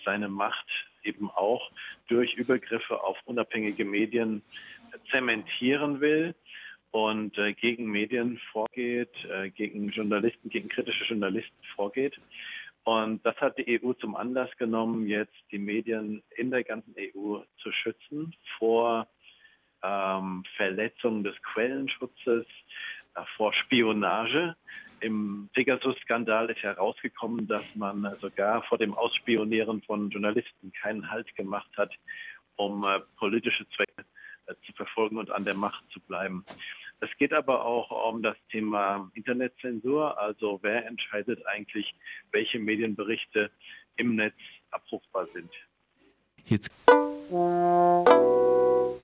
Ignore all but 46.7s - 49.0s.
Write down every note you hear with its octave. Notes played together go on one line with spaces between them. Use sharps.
D4 B4
F3 F4
C2 B3 D4 E4 F#4 B4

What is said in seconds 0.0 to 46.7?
seine Macht eben auch durch Übergriffe auf unabhängige Medien zementieren will und äh, gegen Medien vorgeht, äh, gegen Journalisten, gegen kritische Journalisten vorgeht. Und das hat die EU zum Anlass genommen, jetzt die Medien in der ganzen EU zu schützen vor ähm, Verletzung des Quellenschutzes, vor Spionage. Im Pegasus-Skandal ist herausgekommen, dass man sogar vor dem Ausspionieren von Journalisten keinen Halt gemacht hat, um äh, politische Zwecke äh, zu verfolgen und an der Macht zu bleiben. Es geht aber auch um das Thema Internetzensur, also wer entscheidet eigentlich, welche Medienberichte im Netz abrufbar sind. Jetzt